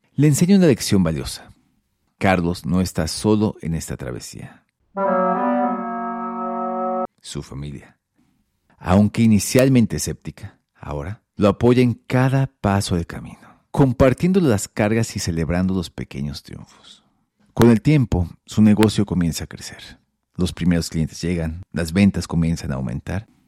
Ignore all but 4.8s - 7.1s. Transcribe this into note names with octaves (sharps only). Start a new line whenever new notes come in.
G3
F#3 A#3
G3 B3
F#3 A#3